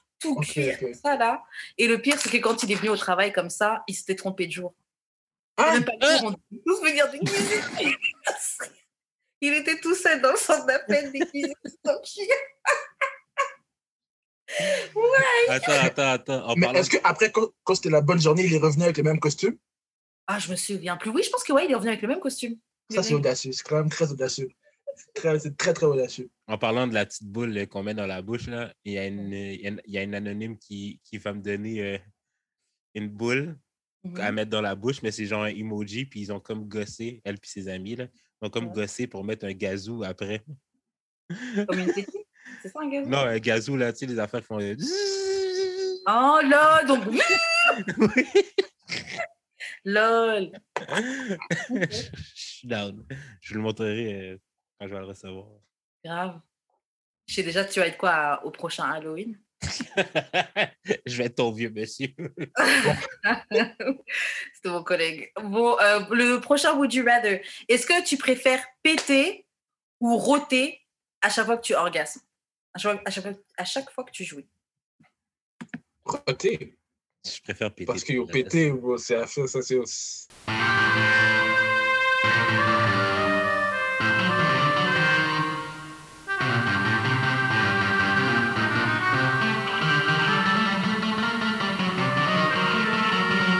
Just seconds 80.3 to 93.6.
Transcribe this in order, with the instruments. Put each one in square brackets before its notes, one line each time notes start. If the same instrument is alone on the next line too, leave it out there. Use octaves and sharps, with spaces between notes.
[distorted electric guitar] A2
[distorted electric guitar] A#2 [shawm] G4
[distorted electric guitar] A2
[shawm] C5
[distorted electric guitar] A2
A2
[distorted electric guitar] A#2 [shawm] C5
[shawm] A#4
[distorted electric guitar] A2 [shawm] C5
[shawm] D5
[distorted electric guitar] A2
[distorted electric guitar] G2 [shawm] D5
[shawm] D#5
D5
C5
[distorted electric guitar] A2 [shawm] C5
[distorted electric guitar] F#3 [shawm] C5
[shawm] D5
[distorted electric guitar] D#3
C3
[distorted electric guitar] D3 [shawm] D5
[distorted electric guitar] F#3
[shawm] C5
[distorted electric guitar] D#3
[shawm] G4
[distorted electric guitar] C3 [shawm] F#4
[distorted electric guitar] A#2 [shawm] G4
[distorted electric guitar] G2
A2
C3
C3
A2
G2
G2
G2
C3
A#2
[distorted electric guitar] A2 [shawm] D#4
[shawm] D4
[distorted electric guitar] A#2
[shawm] D#4
F#4
[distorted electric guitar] C3 [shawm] G4
[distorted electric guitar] A3
D#3
D3
D#3
[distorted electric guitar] G3 [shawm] A4
[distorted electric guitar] G3
A3
G3
A3
A3
A3
A#3
A3
G3
F#3
[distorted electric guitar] C3 [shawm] D5
[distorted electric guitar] D3
[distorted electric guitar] F#3 [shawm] D#5
[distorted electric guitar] D#3
[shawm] C5
[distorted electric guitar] F#3 [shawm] A#4
[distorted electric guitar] A3
[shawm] A4
[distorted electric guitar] A3
[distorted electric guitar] F#3 [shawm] A#4
[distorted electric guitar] G3
F#3